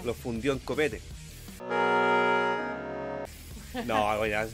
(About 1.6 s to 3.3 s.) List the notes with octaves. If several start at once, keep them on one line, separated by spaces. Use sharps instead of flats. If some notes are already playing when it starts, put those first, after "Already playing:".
Already playing: B2 F#3 B3
G#4 A#4
D2 C#3 F#3 B3 D#4